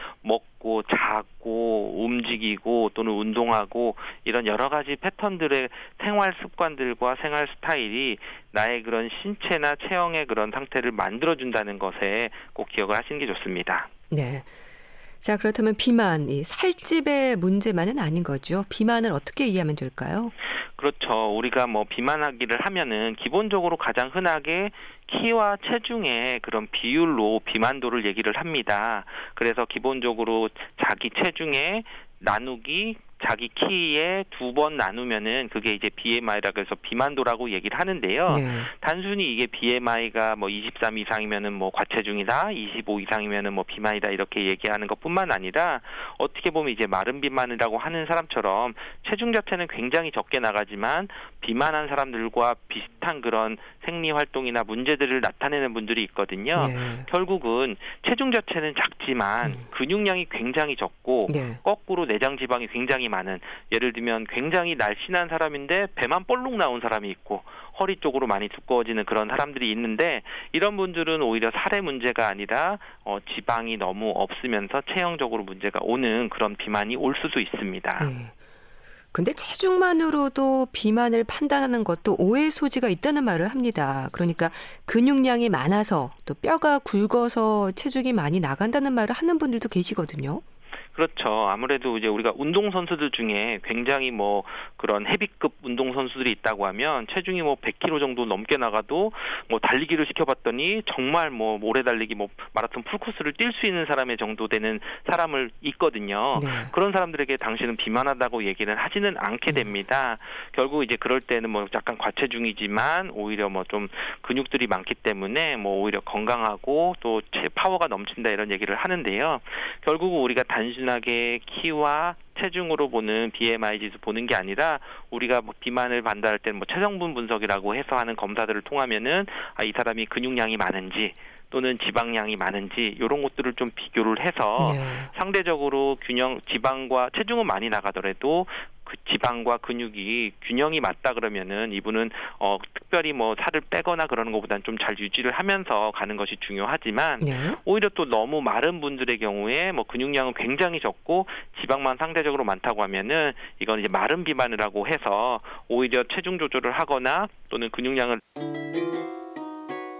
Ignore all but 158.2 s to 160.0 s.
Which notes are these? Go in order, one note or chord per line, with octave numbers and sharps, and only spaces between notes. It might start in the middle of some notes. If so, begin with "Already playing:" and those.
D3 E4
E5
E3 F4 D#5 D6
E4 F#4 C5 F5
D#4
F#4 B4 C#5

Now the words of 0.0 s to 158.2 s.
먹고 자고 움직이고 또는 운동하고 이런 여러 가지 패턴들의 생활 습관들과 생활 스타일이 나의 그런 신체나 체형의 그런 상태를 만들어준다는 것에 꼭 기억을 하시는 게 좋습니다. 네. 자, 그렇다면 비만, 이 살집의 문제만은 아닌 거죠. 비만을 어떻게 이해하면 될까요? 그렇죠. 우리가 뭐 비만하기를 하면은 기본적으로 가장 흔하게 키와 체중의 그런 비율로 비만도를 얘기를 합니다. 그래서 기본적으로 자기 체중에 나누기 자기 키에 두 번 나누면은 그게 이제 BMI라고 해서 비만도라고 얘기를 하는데요. 네. 단순히 이게 BMI가 뭐 23 이상이면은 뭐 과체중이다, 25 이상이면은 뭐 비만이다 이렇게 얘기하는 것뿐만 아니라 어떻게 보면 이제 마른 비만이라고 하는 사람처럼 체중 자체는 굉장히 적게 나가지만 비만한 사람들과 비슷한 그런 생리 활동이나 문제들을 나타내는 분들이 있거든요. 네. 결국은 체중 자체는 작지만 음. 근육량이 굉장히 적고 네. 거꾸로 내장 지방이 굉장히 굉장히 많은 예를 들면 굉장히 날씬한 사람인데 배만 볼록 나온 사람이 있고 허리 쪽으로 많이 두꺼워지는 그런 사람들이 있는데 이런 분들은 오히려 살의 문제가 아니라 어, 지방이 너무 없으면서 체형적으로 문제가 오는 그런 비만이 올 수도 있습니다. 네. 근데 체중만으로도 비만을 판단하는 것도 오해 소지가 있다는 말을 합니다. 그러니까 근육량이 많아서 또 뼈가 굵어서 체중이 많이 나간다는 말을 하는 분들도 계시거든요. 그렇죠. 아무래도 이제 우리가 운동 선수들 중에 굉장히 뭐 그런 헤비급 운동 선수들이 있다고 하면 체중이 뭐 100kg 정도 넘게 나가도 뭐 달리기를 시켜봤더니 정말 뭐 오래 달리기 뭐 마라톤 풀 코스를 뛸 수 있는 사람의 정도 되는 사람을 있거든요. 네. 그런 사람들에게 당신은 비만하다고 얘기는 하지는 않게 네. 됩니다. 음. 결국 이제 그럴 때는 뭐 약간 과체중이지만 오히려 뭐 좀 근육들이 많기 때문에 뭐 오히려 건강하고 또 파워가 넘친다 이런 얘기를 하는데요. 결국 우리가 단순 단순하게 키와 체중으로 보는 BMI 지수 보는 게 아니라 우리가 뭐 비만을 판단할 때는 뭐 체성분 분석이라고 해서 하는 검사들을 통하면은 아, 이 사람이 근육량이 많은지 또는 지방량이 많은지 이런 것들을 좀 비교를 해서 네. 상대적으로 균형 지방과 체중은 많이 나가더라도 그 지방과 근육이 균형이 맞다 그러면은 이분은 어 특별히 뭐 살을 빼거나 그러는 것보다는 좀 잘 유지를 하면서 가는 것이 중요하지만 네. 오히려 또 너무 마른 분들의 경우에 뭐 근육량은 굉장히 적고 지방만 상대적으로 많다고 하면은 이건 이제 마른 비만이라고 해서 오히려 체중 조절을 하거나 또는 근육량을